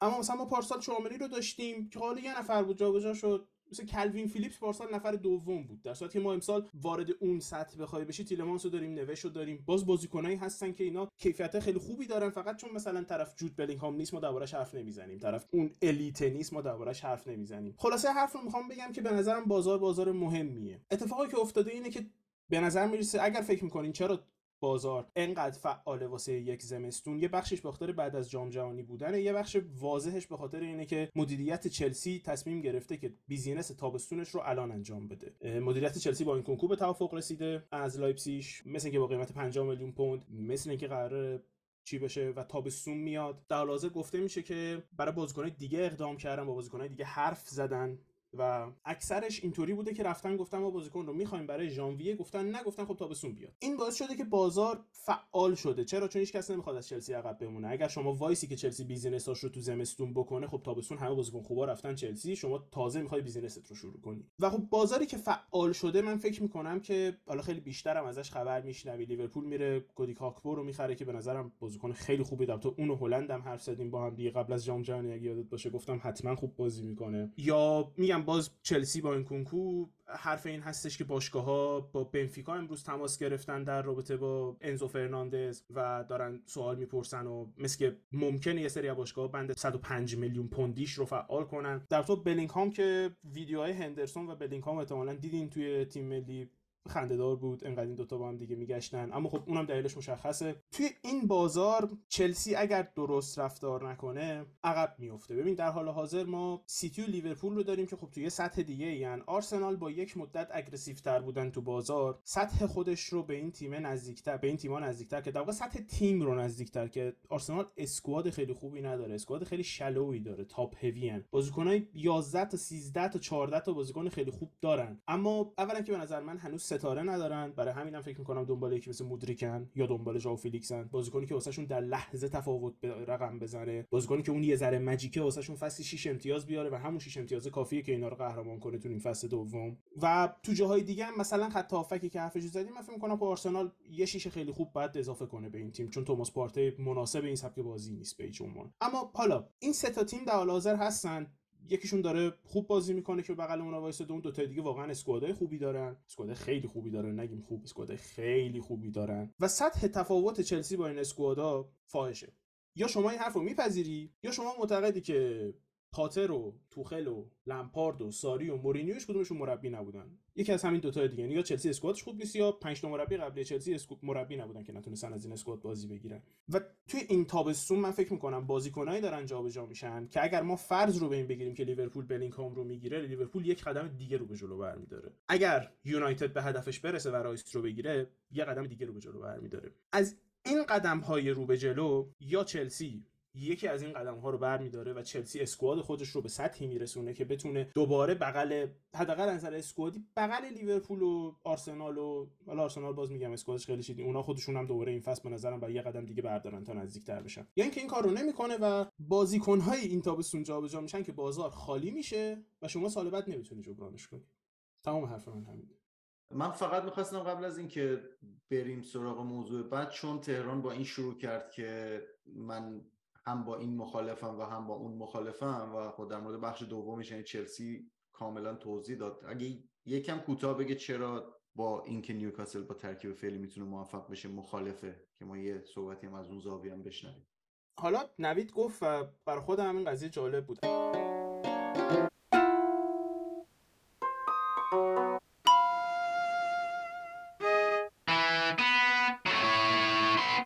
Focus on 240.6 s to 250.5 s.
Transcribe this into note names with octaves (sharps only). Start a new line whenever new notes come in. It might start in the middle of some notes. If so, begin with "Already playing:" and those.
G#3 D4 C#6
F#3
A#3 D4 C#5
C#4 F4 G4
E3 F3 F4
E4 F4 F#5
C5
D#6
C#6
F#3
B3
F5 B5
G#4 D#5
E3
B3
F#3 A3
E4 C#5
B3 C6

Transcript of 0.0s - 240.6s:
اما مثلا ما پارسال شوامنی رو داشتیم که حالا یه نفر بود جابجا شد. مثل کلوین فیلیپس پارسال نفر دوم بود. در صورتی که ما امسال وارد اون سطح بخوای بشی تیلمانس رو داریم نوش رو داریم. باز بازیکنایی هستن که اینا کیفیت خیلی خوبی دارن. فقط چون مثلا طرف جود بلینگهام نیست ما دربارش حرف نمی‌زنیم. طرف اون الیت نیست ما دربارش حرف نمی‌زنیم. خلاصه حرف رو می‌خوام بگم که به نظرم بازار بازار مهمیه. اتفاقی که افتاده اینه که به نظر می‌رسه اگر فکر می‌کنین چرا بازار. انقدر فعال واسه یک زمستون. یه بخشش به بعد از جام جهانی بودنه یه بخش واضحش به خاطر اینه که مدیریت چلسی تصمیم گرفته که business تابستونش رو الان انجام بده. مدیریت چلسی با انکونکو به توافق رسیده از لایپزیش مثل اینکه با قیمت 50 میلیون پوند مثل اینکه قرار چی بشه و تابستون میاد. در حاضر گفته میشه که برای بازیکنهای دیگه اقدام کردن با بازیکنهای دیگه حرف زدن. و اکثرش اینطوری بوده که رفتن گفتن ما بازیکن رو می‌خوایم برای ژانویه. گفتن نگفتن خب تابستون بیاد. این باعث شده که بازار فعال شده. چرا؟ چون هیچ کس نمی‌خواد از چلسی عقب بمونه. اگر شما وایسی که چلسی businessاش رو تو زمستون بکنه خب تابستون همه بازیکن خوبا رفتن چلسی. شما تازه می‌خوای businessت رو شروع کنی. و خب بازاری که فعال شده من فکر می‌کنم که حالا خیلی بیشترم ازش خبر میشنوی. لیورپول میره کودی گاکپو رو می‌خره که به نظرم بازیکن خیلی خوبی تو اون هلند هم حرف زدیم با هم دیگه قبل از جام جهانی اگه یادت باشه گفتم حتما خوب بازی می‌کنه. یا میگم باز چلسی با انکونکو حرف این هستش که باشگاه ها با بنفیکا امروز تماس گرفتن در رابطه با انزو فرناندز و دارن سوال می‌پرسن و مثل که ممکنه یه سری باشگاه بند 105 میلیون پوندیش رو فعال کنن. جود بلینگهام که ویدیوهای هندرسون و بلینگهام احتمالاً دیدین توی تیم ملی خنده‌دار بود انقدر این دوتا با هم دیگه میگشتن. اما خب اونم دلیلش مشخصه. توی این بازار چلسی اگر درست رفتار نکنه عقب میفته ببین در حال حاضر ما سیتی و لیورپول رو داریم که خب توی سطح دیگه یعنی آرسنال با یک مدت aggressive تر بودن تو بازار. سطح خودش رو به این تیم نزدیکتر به این تیم‌ها نزدیکتر که در واقع سطح تیم رو نزدیکتر که آرسنال squad خیلی خوبی نداره. squad خیلی shallowی داره. top heavy ان بازیکنای 11 تا 13 تا 14 تا بازیکن خیلی خوب دارن. اما اولا که به نظر من هنوز ستاره ندارن. برای همینم فکر می‌کنم دنبال یکی مثل مودریکن یا دنبال ژائو فیلیکسن. بازیکنی که واسهشون در لحظه تفاوت به رقم بزنه. بازیکنی که اون یه ذره مجیکه واسهشون فصل 6 امتیاز بیاره و همون 6 امتیاز کافیه که اینا رو قهرمان کنه تو این فصل دوم. و تو جاهای دیگه هم مثلا خط هافکی که حرفش زدیم من فکر می‌کنم آرسنال یه شیشه خیلی خوب بعد اضافه کنه به این تیم چون توماس پارته مناسب این سبک بازی نیست به عنوان. اما حالا این سه تا تیم در حال حاضر هستن. یکیشون داره خوب بازی می‌کنه که بغل اون وایساده اون دو تا دیگه واقعا اسکوادای خوبی دارن. اسکواد خیلی خوبی دارن نگیم خوب اسکواد خیلی خوبی دارن. و سطح تفاوت چلسی با این اسکوادا فاحشه. یا شما این حرف رو میپذیری یا شما معتقدی که پاتر و توخل و لمپارد و ساری و مورینیو هیچ کدومشون مربی نبودن. یکی از همین دوتا دیگه یعنی یا چلسی squadش خوب نیست یا پنج مربی قبلی چلسی مربی نبودن که نتونستن از این squad بازی بگیرن. و توی این تابستون من فکر می‌کنم بازیکنایی دارن جابجا میشن که اگر ما فرض رو به این بگیریم که لیورپول بلینگهام رو می‌گیره لیورپول یک قدم دیگه رو به جلو برمیداره. اگر یونایتد به هدفش برسه و رایس رو بگیره یه قدم دیگه رو به جلو برمیداره. از این قدم های رو به جلو یا چلسی یکی از این قدم ها رو برمیداره و چلسی اسکواد خودش رو به سطحی میرسونه که بتونه دوباره بغل حداقل نظر اسکوادی بغل لیورپول و آرسنال و حالا آرسنال باز میگم اسکوادش خیلی شدید اونا خودشون هم دوباره این فصل به نظرم با یه قدم دیگه بردارن تا نزدیکتر بشن. یا اینکه این کار رو نمی‌کنه و بازیکن های این تابستون جابجا میشن که بازار خالی میشه و شما سال بعد نمی‌تونی جبرانش کنی. تمام حرف من همینه. من فقط می‌خواستم قبل از اینکه بریم سراغ موضوع بعد چون تهران با این شروع کرد که من هم با این مخالفم و هم با اون مخالفم و خود در مورد بخش دومش یعنی چلسی کاملا توضیح داد. اگه یکم کوتاه بگه چرا با اینکه نیوکاسل با ترکیب فعلی می‌تونه موفق بشه مخالفه که ما یه صحبتی هم از اون زاویه هم بشنویم. حالا نوید گفت و بر خودم این قضیه جالب بود.